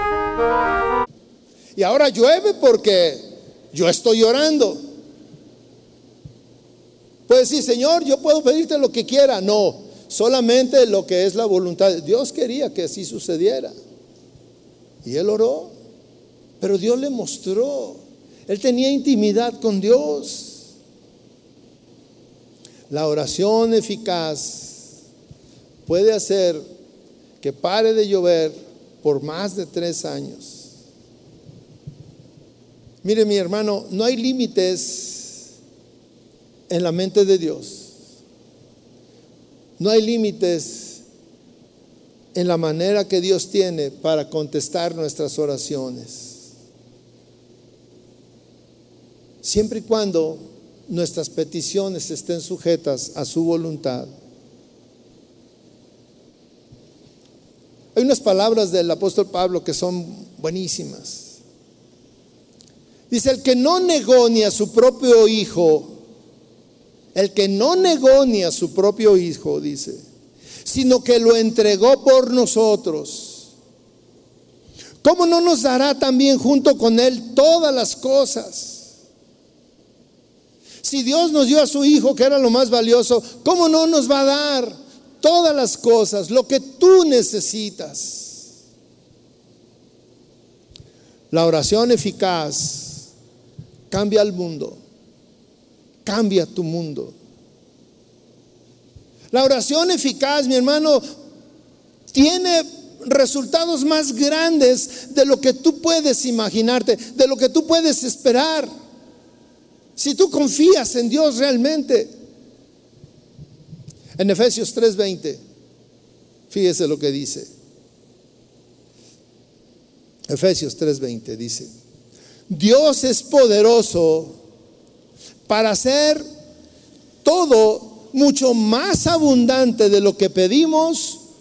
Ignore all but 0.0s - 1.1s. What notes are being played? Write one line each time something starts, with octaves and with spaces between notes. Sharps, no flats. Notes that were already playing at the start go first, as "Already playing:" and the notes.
Already playing: G#4
D#4
A#3 A#4
B4
A#4
G4
B3